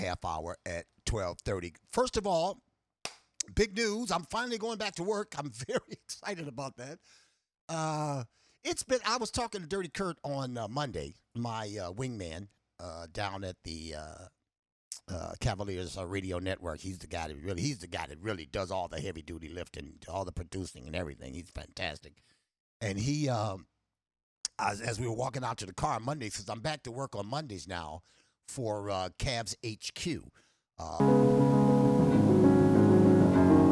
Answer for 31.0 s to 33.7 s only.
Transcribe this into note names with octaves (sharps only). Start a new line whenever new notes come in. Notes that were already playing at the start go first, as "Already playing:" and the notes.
Already playing: C#3 G#3
B3
C#3
C#3
G#3
B3
C#3
G#1
G#2
F#3
C#4
G#1
G#2
F#3
C#4
F#1
F#2
D#3